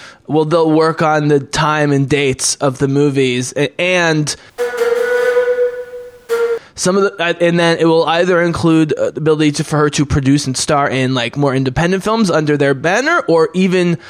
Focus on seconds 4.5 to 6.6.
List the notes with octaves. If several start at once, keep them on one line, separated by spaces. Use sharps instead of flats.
B4
A#4
B4
A#4